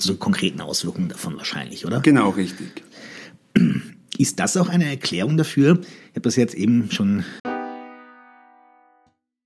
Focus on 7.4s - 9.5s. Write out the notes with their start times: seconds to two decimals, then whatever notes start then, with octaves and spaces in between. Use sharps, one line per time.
7.45 B3 D#4 G4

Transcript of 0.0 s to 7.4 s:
so konkreten Auswirkungen davon wahrscheinlich, oder? Genau, richtig. Ist das auch eine Erklärung dafür? Ich habe das jetzt eben schon